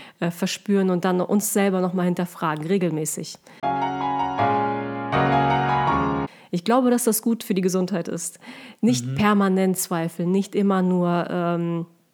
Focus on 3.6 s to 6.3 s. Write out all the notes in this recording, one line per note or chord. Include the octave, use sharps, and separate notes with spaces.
C#3 F#3 C#4 F5 G#5
F#5 A#5
G#5 B5
F#5 A#5
A#2 G#3 C#4 F5 G#5
C#2 C#3 F#3 A#3 D#5 F#5
F5 G#5
F#5 A#5
G#5 B5
D#2 C#3 F3 G#3 A#5 C#6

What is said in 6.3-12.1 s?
Ich glaube, dass das gut für die Gesundheit ist. Nicht mhm. permanent zweifeln, nicht immer nur ähm,